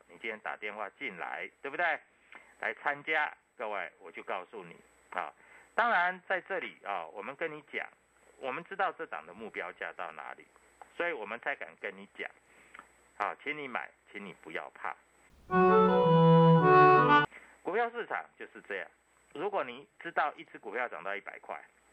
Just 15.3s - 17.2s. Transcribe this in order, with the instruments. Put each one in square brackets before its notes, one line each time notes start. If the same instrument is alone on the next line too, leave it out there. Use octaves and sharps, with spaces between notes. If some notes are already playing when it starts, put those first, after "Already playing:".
[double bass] F#3 [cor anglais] F#4
[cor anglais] A4
B4
[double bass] E3
[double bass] D3 [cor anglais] F#4
[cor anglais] B3
D4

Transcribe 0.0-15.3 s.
你今天打电话进来，对不对？来参加，各位，我就告诉你啊。当然在这里啊，我们跟你讲，我们知道这档的目标价到哪里，所以我们才敢跟你讲啊，请你买，请你不要怕。